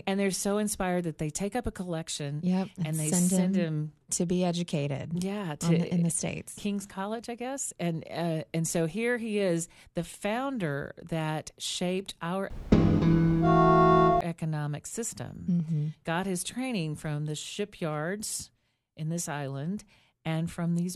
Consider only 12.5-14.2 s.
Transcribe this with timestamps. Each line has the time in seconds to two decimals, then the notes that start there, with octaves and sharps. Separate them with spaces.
12.72 G2 E3 G#3
13.02 E3
13.43 A3 F#4 F5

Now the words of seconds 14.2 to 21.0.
economic system. Got his training from the shipyards in this island and from these